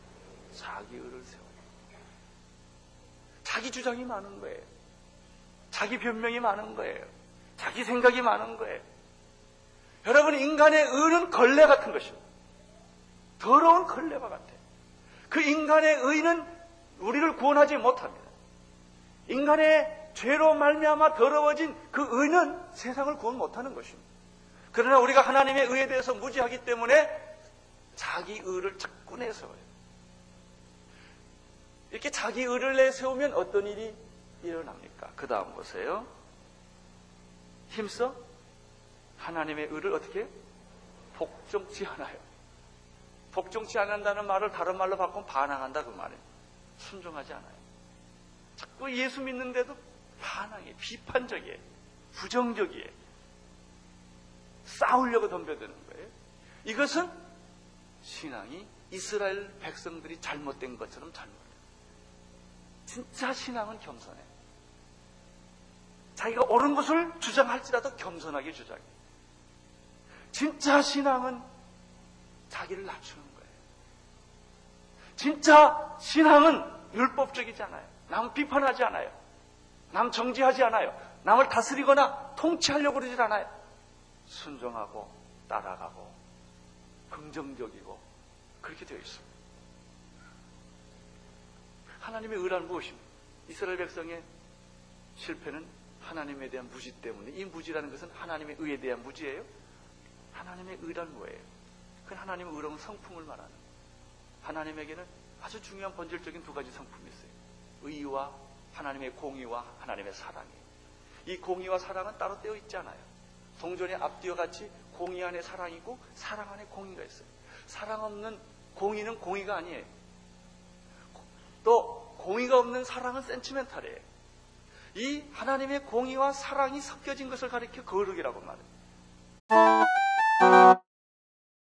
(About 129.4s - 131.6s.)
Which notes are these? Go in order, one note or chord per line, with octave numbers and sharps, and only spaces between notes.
A3 E4 A5
G5
F#5
G5
A5
F#3 B3 F#4 G5
G5